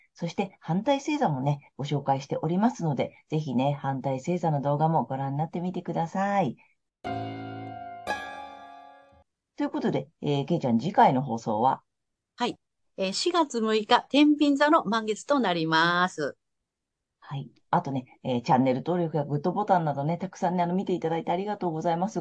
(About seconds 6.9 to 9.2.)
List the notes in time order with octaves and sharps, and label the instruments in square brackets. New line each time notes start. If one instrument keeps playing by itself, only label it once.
[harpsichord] A1 [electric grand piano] C5 F5 F#5
[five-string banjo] C#4 G5 G#5 [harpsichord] D6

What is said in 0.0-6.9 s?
そして反対星座もね、ご紹介しておりますので、ぜひね、反対星座の動画もご覧になってみてください。